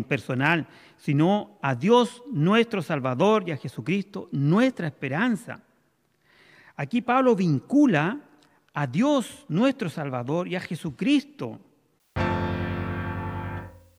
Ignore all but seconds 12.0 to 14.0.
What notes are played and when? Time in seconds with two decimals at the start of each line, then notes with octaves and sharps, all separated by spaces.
12.16 G1 F2 F3 A3 A5